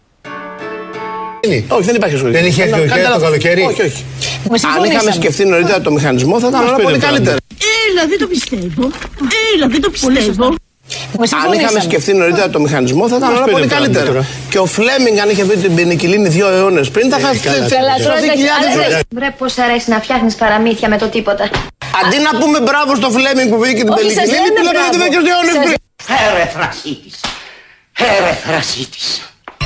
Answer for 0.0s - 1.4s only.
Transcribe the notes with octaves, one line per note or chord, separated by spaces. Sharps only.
F#3 A3 D4
F#3 A3 E4 A4
F#3 A3 E4 A4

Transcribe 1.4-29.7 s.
γίνει. Όχι, δεν υπάρχει ασχολικέρδια. Δεν είχε Ένα- ασχολικέρδια κάντε το λάθος. καλοκαίρι; Όχι, όχι. Αν είχαμε σκεφτεί νωρίτερα το μηχανισμό θα ήταν όλα πολύ καλύτερα. Έλα, δεν το πιστεύω. Έλα, δεν το πιστεύω. Αν είχαμε σκεφτεί νωρίτερα το μηχανισμό θα ήταν όλα πολύ καλύτερα. Και ο Φλέμινγκ αν είχε βρει την πενικυλίνη δύο αιώνες πριν θα είχαμε σωθεί χιλιάδες ζωές. Βρε πως αρέσει να φτιάχνεις παραμύθια με το τίποτα. Αντί να πούμε μπράβο στο Φλέμινγκ που βγήκε την Όχι, σας Πελικινή, λένε τι λέμε μπράβο. γιατί βγήκε ο Διόνυσης Σας- πριν. Ερεθρασίτης. Ερεθρασίτης.